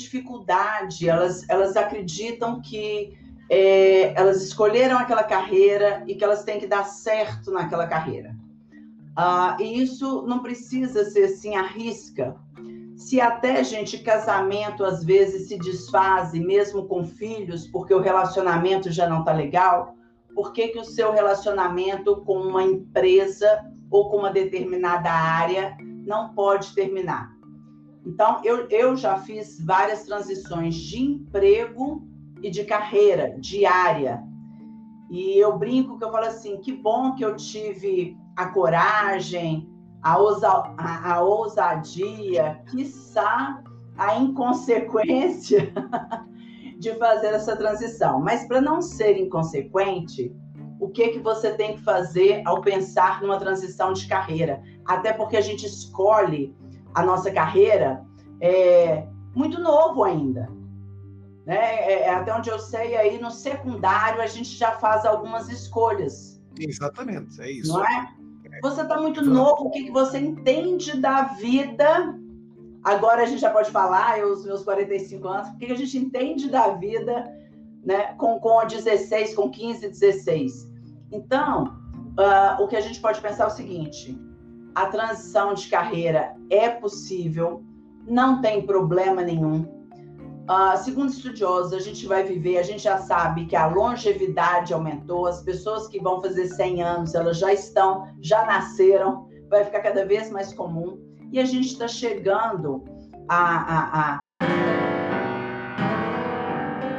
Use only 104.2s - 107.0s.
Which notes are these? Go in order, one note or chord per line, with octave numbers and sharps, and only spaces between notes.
A1 G2 D3 F3 C4
C#4
B3
A3
C2 B2
G1 F2 C3 E3 G#3
A3
A#3
B3
E1 D#2 D3
C4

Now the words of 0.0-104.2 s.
dificuldade, elas, elas acreditam que é, elas escolheram aquela carreira e que elas têm que dar certo naquela carreira. Uh, e isso não precisa ser assim à risca, se até, gente, casamento às vezes se desfaz, mesmo com filhos, porque o relacionamento já não tá legal, por que, que o seu relacionamento com uma empresa ou com uma determinada área não pode terminar? Então, eu, eu já fiz várias transições de emprego e de carreira diária. E eu brinco que eu falo assim: que bom que eu tive a coragem, a, ousa, a, a ousadia, quiçá a inconsequência de fazer essa transição. Mas para não ser inconsequente, o que que você tem que fazer ao pensar numa transição de carreira? Até porque a gente escolhe a nossa carreira é, muito novo ainda. Né? É, é, até onde eu sei, aí no secundário a gente já faz algumas escolhas. Exatamente, é isso. Não é? Você está muito novo, o que, que você entende da vida? Agora a gente já pode falar, eu, os meus 45 anos, o que, que a gente entende da vida né, com, com 16, com 15, 16? Então, uh, o que a gente pode pensar é o seguinte: a transição de carreira é possível, não tem problema nenhum. Uh, segundo estudiosos, a gente vai viver, a gente já sabe que a longevidade aumentou, as pessoas que vão fazer 100 anos, elas já estão, já nasceram, vai ficar cada vez mais comum. E a gente está chegando à,